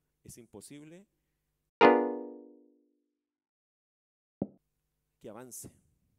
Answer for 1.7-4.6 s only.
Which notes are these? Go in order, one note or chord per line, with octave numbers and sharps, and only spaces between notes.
B3 D4 F4 G#4 A#4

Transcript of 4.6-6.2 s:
que avance.